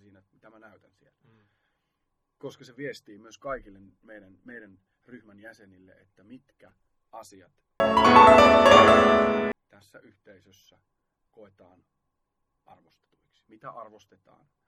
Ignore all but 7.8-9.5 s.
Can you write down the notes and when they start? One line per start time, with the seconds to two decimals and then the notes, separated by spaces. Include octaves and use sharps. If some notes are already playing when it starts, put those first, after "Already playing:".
Already playing: A2 F#3 A3 C#5 E5
7.97 B5
8.05 A2 G#3 B3 C#6
8.16 A5
8.27 E5
8.38 D5
8.66 C#5
8.71 A2 G#3 B3 D5
8.88 E5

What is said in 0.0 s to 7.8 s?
siinä, että mitä mä näytän siellä. Mm. Koska se viestii myös kaikille meidän, meidän ryhmän jäsenille, että mitkä asiat